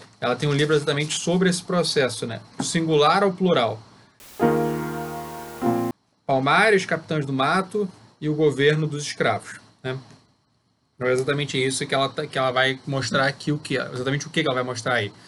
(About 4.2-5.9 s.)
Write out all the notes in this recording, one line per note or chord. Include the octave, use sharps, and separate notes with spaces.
D#2 D#3 A#3 F4 G#4
A#2 F3 C4